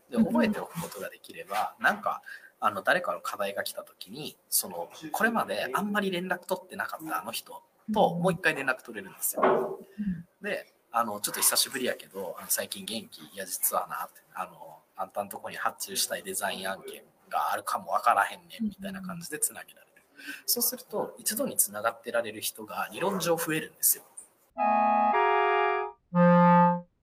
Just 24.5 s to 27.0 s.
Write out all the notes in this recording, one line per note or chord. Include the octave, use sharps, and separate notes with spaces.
A3 B3 D#5 E5 G#5
F#4 G#4 F5 G#5 A#5 D6
F3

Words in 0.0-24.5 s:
で、覚えておくことができれば、なんか、あの、誰かの課題が来た時に、その、これまであんまり連絡取ってなかったあの人と、もう一回連絡取れるんですよ。で、あの、ちょっと久しぶりやけど、あの最近元気いや、実はなって、あの、あんたのとこに発注したいデザイン案件があるかもわからへんねん、みたいな感じで繋げられる。そうすると、一度に繋がってられる人が理論上増えるんですよ。